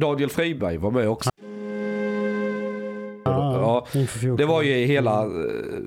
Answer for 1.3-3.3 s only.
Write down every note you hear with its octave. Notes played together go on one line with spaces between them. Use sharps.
G#3 C5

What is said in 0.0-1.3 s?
Daniel Friberg var med också.